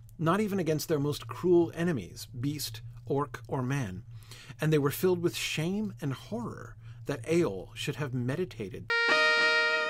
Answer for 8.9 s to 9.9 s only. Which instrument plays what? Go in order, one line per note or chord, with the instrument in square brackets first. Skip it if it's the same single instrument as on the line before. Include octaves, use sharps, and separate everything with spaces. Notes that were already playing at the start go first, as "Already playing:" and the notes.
Already playing: [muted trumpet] A#4
[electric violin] D#5
D#5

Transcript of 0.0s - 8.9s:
not even against their most cruel enemies, beast, orc, or man, and they were filled with shame and horror that Eöl should have meditated